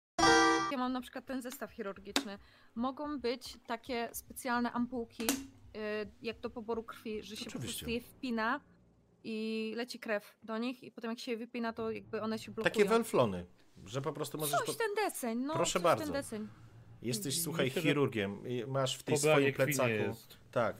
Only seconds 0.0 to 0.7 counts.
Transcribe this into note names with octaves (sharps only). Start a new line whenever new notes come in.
E4 G4 A#4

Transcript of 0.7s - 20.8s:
ja mam na przykład ten zestaw chirurgiczny, mogą być takie specjalne ampułki, y, jak do poboru krwi, że się po Oczywiście. prostu je wpina i leci krew do nich i potem jak się je wypina, to jakby one się blokują. Takie welflony, że po prostu możesz... Coś Po... ten deseń, no Proszę coś bardzo. Jesteś, słuchaj, chirurgiem, i masz w tej swoim plecaku... jest. Tak,